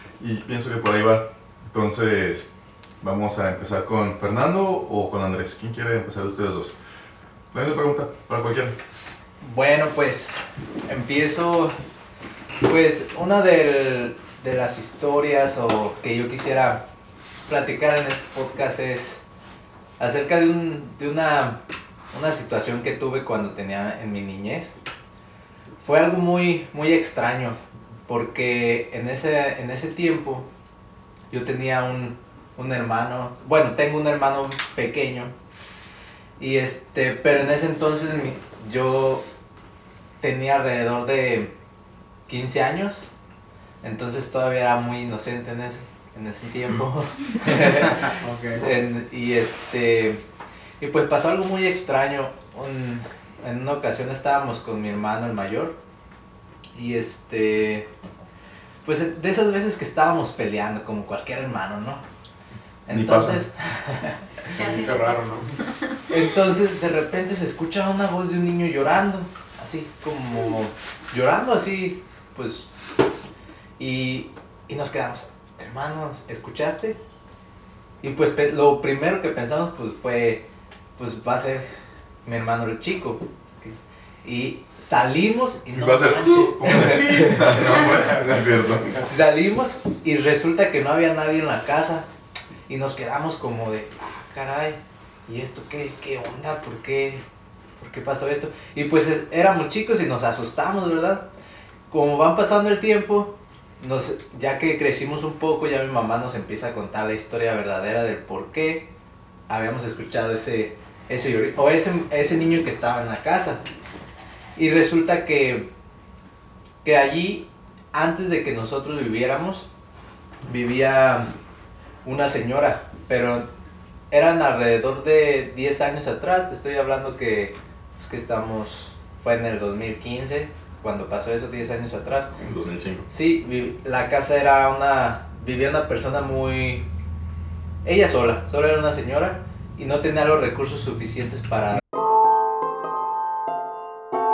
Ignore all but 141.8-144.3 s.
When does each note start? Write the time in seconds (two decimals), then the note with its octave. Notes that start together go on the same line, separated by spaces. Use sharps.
141.93 A3 C5 D#5
142.24 G5
142.62 C5
142.84 D#5
143.47 F5
144.12 F#4 A4 F5 G5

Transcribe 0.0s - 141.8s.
y pienso que por ahí va. Entonces, vamos a empezar con Fernando o con Andrés. ¿Quién quiere empezar de ustedes dos? La misma pregunta para cualquiera. Bueno, pues empiezo. Pues una del- de las historias o que yo quisiera platicar en este podcast es acerca de, un, de una, una situación que tuve cuando tenía en mi niñez. Fue algo muy, muy extraño porque en ese, en ese tiempo yo tenía un, un hermano, bueno, tengo un hermano pequeño y este, pero en ese entonces mi- yo tenía alrededor de 15 años, entonces todavía era muy inocente en ese, en ese tiempo. En- y este, y pues pasó algo muy extraño. Un- en una ocasión estábamos con mi hermano el mayor y este, pues de esas veces que estábamos peleando como cualquier hermano, ¿no? Ni pasa. Entonces, raro, pasó. ¿no? entonces de repente se escucha una voz de un niño llorando, así como llorando así, pues, y, y nos quedamos, hermanos, ¿escuchaste? Y pues lo primero que pensamos pues fue, pues va a ser mi hermano el chico. Y salimos y no. Salimos y resulta que no había nadie en la casa y nos quedamos como de, ah, caray, ¿y esto qué, qué onda? ¿Por qué? ¿Por qué pasó esto? Y pues es- éramos chicos y nos asustamos, ¿verdad? Como van pasando el tiempo, nos, ya que crecimos un poco, ya mi mamá nos empieza a contar la historia verdadera del por qué habíamos escuchado ese, ese, o ese, ese niño que estaba en la casa. Y resulta que, que allí antes de que nosotros viviéramos, vivía una señora, pero eran alrededor de 10 años atrás, te estoy hablando que, es que estamos, fue en el 2015, cuando pasó eso, 10 años atrás. En 2005. Sí, la casa era una, vivía una persona muy, ella sola, solo era una señora y no tenía los recursos suficientes para...